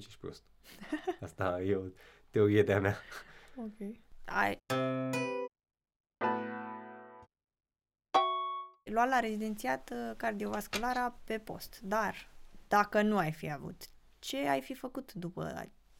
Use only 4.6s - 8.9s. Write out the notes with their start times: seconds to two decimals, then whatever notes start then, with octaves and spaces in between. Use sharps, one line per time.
4.70 C3
5.13 B4
6.21 A2 B3 F#4 B4 A5
8.14 F#4 E5 G5 C#6